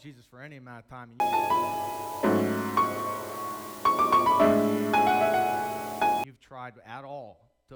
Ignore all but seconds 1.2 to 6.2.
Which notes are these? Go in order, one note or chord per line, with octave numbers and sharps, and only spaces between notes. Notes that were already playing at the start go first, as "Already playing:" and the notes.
Already playing: G#5
A5
B5
G#2 F#3 A3 C#4
C#6
C#6
D6
C#6
B5
A2 G#3 D4 E5
G#5
F#5
E5
F#5
G#5